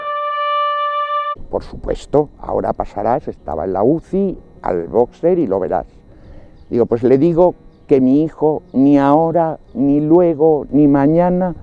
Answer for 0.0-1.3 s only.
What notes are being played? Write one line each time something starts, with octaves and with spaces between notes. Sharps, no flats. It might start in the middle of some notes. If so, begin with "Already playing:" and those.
Already playing: D5
D5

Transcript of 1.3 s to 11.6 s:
por supuesto, ahora pasarás, estaba en la UCI, al boxer y lo verás. Digo, pues le digo que mi hijo ni ahora, ni luego, ni mañana